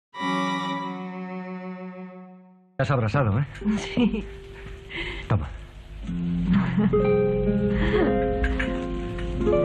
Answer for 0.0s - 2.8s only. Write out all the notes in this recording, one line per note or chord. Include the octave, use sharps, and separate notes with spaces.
E3 F#3 C#4 B5 D6 A#6
F#3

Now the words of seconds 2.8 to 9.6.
has abrasado, ¿eh? Sí. Toma.